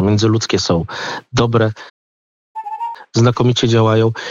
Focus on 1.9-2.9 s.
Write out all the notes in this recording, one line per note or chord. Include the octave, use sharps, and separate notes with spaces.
A5
G#5
A5
A#5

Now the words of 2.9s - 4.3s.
znakomicie działają.